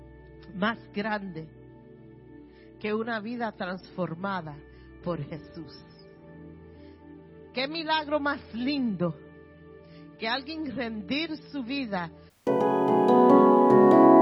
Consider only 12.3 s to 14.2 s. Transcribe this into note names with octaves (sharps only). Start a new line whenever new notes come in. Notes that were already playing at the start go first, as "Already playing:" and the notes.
C#3 F#3 A3 B4
G#4
D#3 F#3 A3 G#4
B3
D#3 G#3 C#4
C#3 G#3 F#4
E4